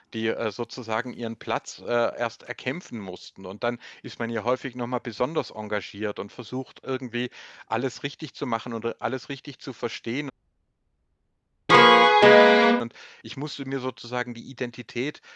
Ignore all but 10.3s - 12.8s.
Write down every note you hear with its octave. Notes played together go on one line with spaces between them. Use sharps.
F3 A#3 G#4 B4 C#6
G#3 A#3 B4